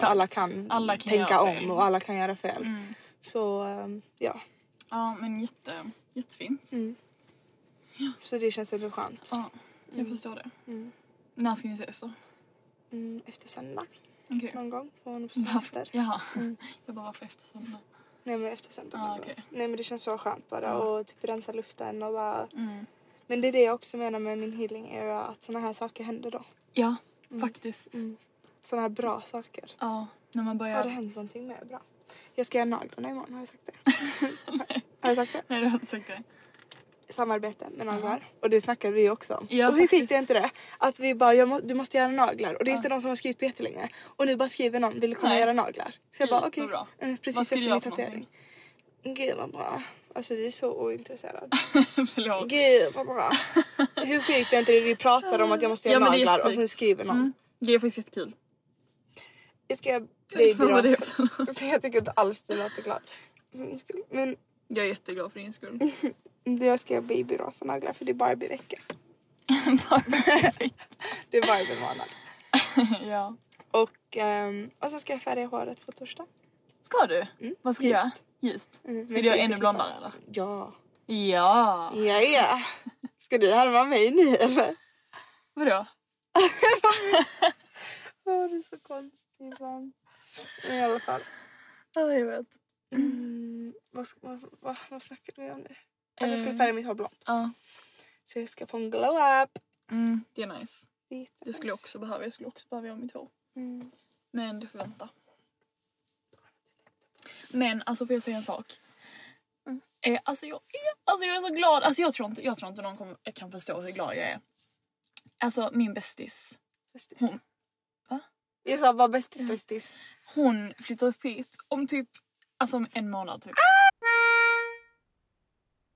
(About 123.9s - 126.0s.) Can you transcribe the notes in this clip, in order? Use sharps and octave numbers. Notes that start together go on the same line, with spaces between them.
A#4